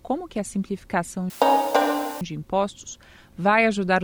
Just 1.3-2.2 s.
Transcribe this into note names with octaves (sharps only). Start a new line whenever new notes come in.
C#4 D#4
C4 D4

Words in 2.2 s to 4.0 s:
de impostos vai ajudar